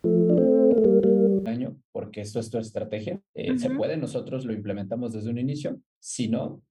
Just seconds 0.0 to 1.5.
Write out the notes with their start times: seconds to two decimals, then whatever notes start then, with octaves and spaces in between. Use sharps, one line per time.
0.04 F3 A3
0.30 D4
0.38 A3 C4
0.71 A#3
0.78 A3
0.84 G3 A#3
1.03 G3 A#3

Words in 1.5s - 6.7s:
año, porque esto es tu estrategia, eh, se puede, nosotros lo implementamos desde un inicio. Si no,